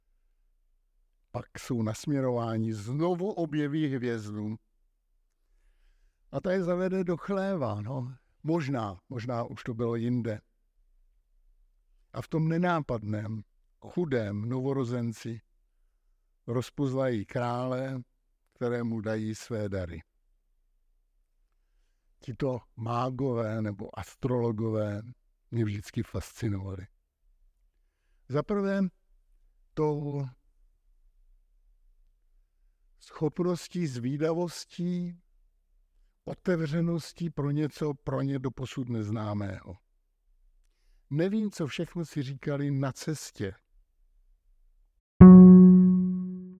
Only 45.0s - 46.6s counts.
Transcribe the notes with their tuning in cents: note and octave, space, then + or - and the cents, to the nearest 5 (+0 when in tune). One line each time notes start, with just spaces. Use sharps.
F#3 -15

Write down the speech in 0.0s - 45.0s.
Pak jsou nasměrováni, znovu objeví hvězdu. A ta je zavede do chléva, no. Možná, možná už to bylo jinde. A v tom nenápadném, chudém novorozenci rozpoznají krále, kterému dají své dary. Tito mágové nebo astrologové mě vždycky fascinovali. Za prvé to schopností, zvídavostí, otevřeností pro něco pro ně doposud neznámého. Nevím, co všechno si říkali na cestě.